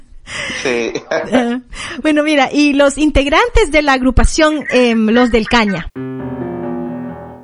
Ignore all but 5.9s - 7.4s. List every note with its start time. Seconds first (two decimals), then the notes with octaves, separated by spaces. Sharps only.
5.96 C3
6.19 E1
6.41 F3
6.63 E2
6.86 E1
7.09 E2